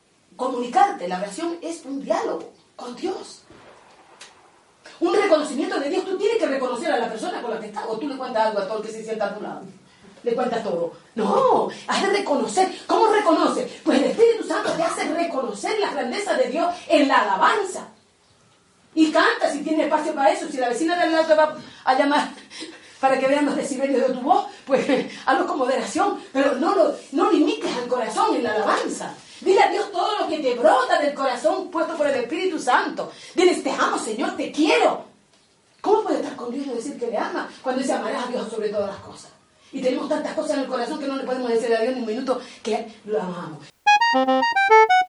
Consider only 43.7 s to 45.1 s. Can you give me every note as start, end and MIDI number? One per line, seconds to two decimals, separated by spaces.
43.87 43.96 80
44.01 44.13 82
44.14 44.23 60
44.27 44.40 60
44.42 44.52 82
44.56 44.68 79
44.70 44.83 69
44.89 45.01 78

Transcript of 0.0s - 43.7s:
Comunicarte. La oración es un diálogo con Dios un reconocimiento de Dios. Tú tienes que reconocer a la persona con la que estás, o tú le cuentas algo a todo el que se sienta a tu lado. Le cuentas todo. No, has de reconocer. ¿Cómo reconoce? Pues el Espíritu Santo te hace reconocer la grandeza de Dios en la alabanza. Y canta si tiene espacio para eso. Si la vecina de al lado te va a llamar para que vean los decibelios de tu voz, pues hazlo con moderación. Pero no, lo, no limites al corazón en la alabanza. Dile a Dios todo lo que te brota del corazón puesto por el Espíritu Santo. Dile, te amo, Señor, te quiero. ¿Cómo puede estar con Dios y decir que le ama cuando dice amarás a Dios sobre todas las cosas? Y tenemos tantas cosas en el corazón que no le podemos decir a Dios ni un minuto que lo amamos.